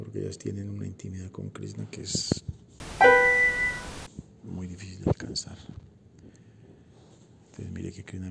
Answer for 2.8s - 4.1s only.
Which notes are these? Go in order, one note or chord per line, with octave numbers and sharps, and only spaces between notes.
B4 G5 B6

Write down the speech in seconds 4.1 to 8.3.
muy difícil de alcanzar. Entonces mire que Krishna